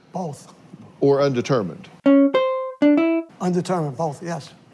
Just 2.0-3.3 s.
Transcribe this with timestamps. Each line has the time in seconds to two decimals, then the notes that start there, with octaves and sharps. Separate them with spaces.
2.06 C#4
2.35 C5
2.82 D4
2.97 E4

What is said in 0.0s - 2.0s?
Both. Or undetermined?